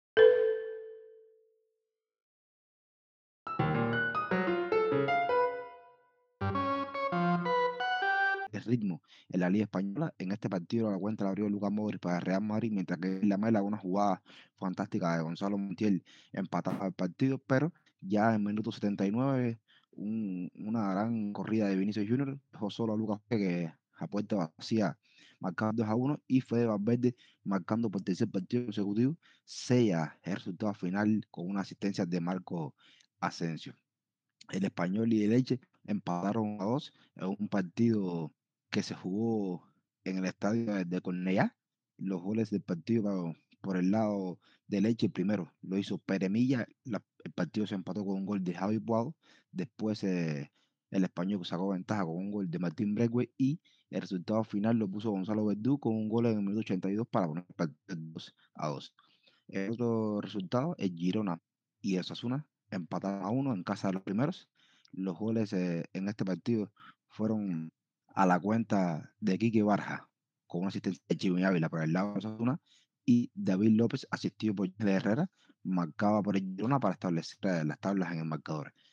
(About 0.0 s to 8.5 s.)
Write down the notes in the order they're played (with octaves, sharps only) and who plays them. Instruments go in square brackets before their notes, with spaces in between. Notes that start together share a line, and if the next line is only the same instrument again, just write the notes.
[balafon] A4 B4
[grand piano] E6
D#2
A#2
F#6
D#6
F#3
F4
A4
C#3
F5
B4
[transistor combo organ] G2
C#4
C#5
F3
B4
F#5
G4